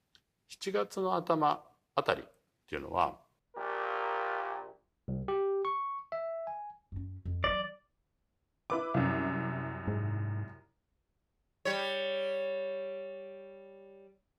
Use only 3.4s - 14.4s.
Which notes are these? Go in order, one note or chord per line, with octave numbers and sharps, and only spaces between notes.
A#1 A#2 G4 A#4
C2
G4
C#6
E5
G#5
F#2 C#4
F2
E3 F#3 D5
E4 B4 D6
C2 F#2
G#2
G3 C#5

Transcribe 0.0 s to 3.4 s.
7月の頭 あたりっていうのは